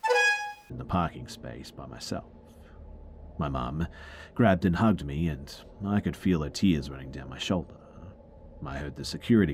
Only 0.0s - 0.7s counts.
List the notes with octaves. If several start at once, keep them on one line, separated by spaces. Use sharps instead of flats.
A5
B4
G#5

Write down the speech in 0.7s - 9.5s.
in the parking space by myself. My mum grabbed and hugged me, and I could feel her tears running down my shoulder. I heard the security